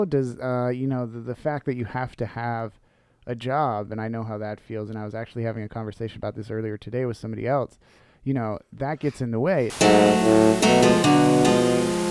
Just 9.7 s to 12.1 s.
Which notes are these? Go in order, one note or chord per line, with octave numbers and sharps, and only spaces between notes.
G#2 F#3 A3
A2
B2 F#3 A3
F3 G#3
B2 D3 F#3
F3 G#3